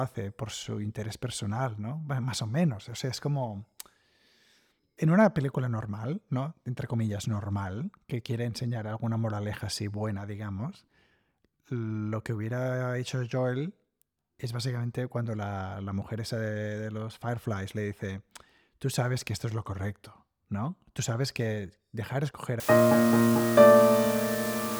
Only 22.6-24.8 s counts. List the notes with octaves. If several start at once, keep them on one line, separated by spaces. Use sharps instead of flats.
A#2 D#5
A#2
A#2
A#2
A3 D5